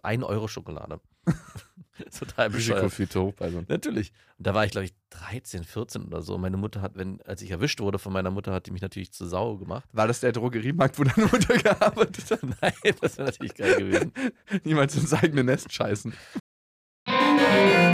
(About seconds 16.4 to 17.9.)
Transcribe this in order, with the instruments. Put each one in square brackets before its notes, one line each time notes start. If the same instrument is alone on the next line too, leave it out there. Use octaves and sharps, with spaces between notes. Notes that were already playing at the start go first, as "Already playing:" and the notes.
[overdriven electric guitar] B3 C5
[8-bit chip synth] D4
[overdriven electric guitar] C#4 A#4 [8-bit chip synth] B4 D#5
[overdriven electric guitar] G3 B3
[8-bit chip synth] F3 A#3 F#6 [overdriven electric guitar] F4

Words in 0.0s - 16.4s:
Ein Euro Schokolade. Total Risiko bescheuert. viel zu hoch bei so einem- Natürlich. Und da war ich, glaube ich, 13, 14 oder so. Meine Mutter hat, wenn, als ich erwischt wurde von meiner Mutter, hat die mich natürlich zu Sau gemacht. War das der Drogeriemarkt, wo deine Mutter gearbeitet hat? Nein, das wäre natürlich geil gewesen. Niemals ins eigene Nest scheißen.